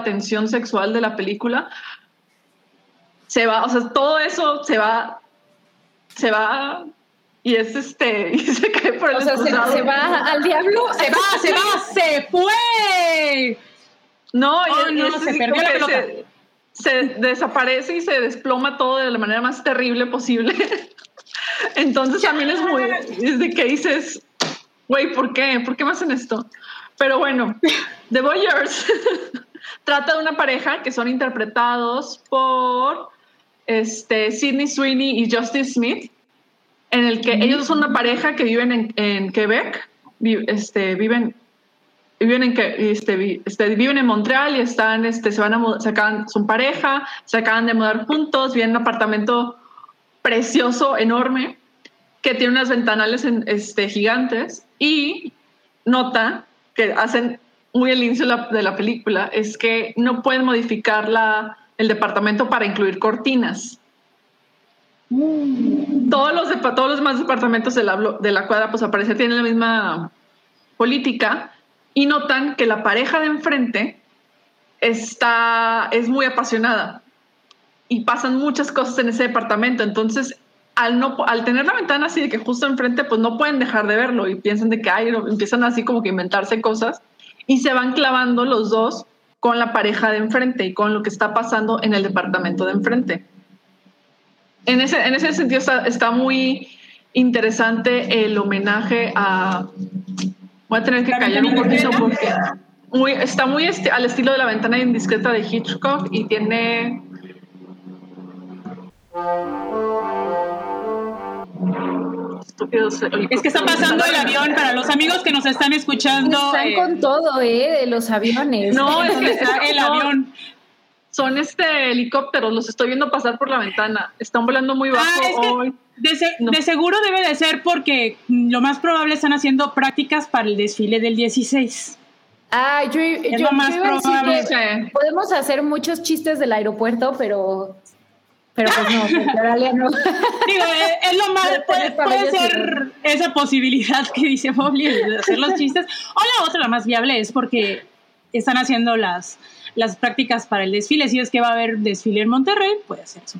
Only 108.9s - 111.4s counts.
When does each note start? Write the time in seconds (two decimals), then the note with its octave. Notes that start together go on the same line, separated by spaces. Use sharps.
109.13 F3
109.41 G2
109.69 A3
109.97 G2
110.24 F3
110.52 G2
110.80 A3
111.08 G2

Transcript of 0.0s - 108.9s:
tensión sexual de la película, se va, o sea, todo eso se va, se va y es este, y se cae por el o sea, se, va al diablo, se va, se va, se fue. No, oh, y, no, se perdió la Se, se, desaparece y se desploma todo de la manera más terrible posible. Entonces también es muy, es de que dices, güey, ¿por qué? ¿Por qué me hacen esto? Pero bueno, The Voyeurs trata de una pareja que son interpretados por este, Sidney Sweeney y Justice Smith, en el que ellos son una pareja que viven en, Quebec, este, viven, viven en este, este, viven en Montreal y están, este, se van a se acaban, son pareja, se acaban de mudar juntos, viven en un apartamento precioso, enorme, que tiene unas ventanales este, gigantes y nota que hacen muy el inicio de la película es que no pueden modificar el departamento para incluir cortinas. Todos los, demás departamentos de la, de la cuadra, pues aparece, tienen la misma política y notan que la pareja de enfrente está, es muy apasionada y pasan muchas cosas en ese departamento. Entonces, al, no, al tener la ventana así de que justo enfrente, pues no pueden dejar de verlo y piensan de que empiezan así como que inventarse cosas y se van clavando los dos con la pareja de enfrente y con lo que está pasando en el departamento de enfrente. En ese, en ese sentido está, muy interesante el homenaje a... Voy a tener que callar un poquito porque muy, está muy al estilo de la ventana indiscreta de Hitchcock y tiene...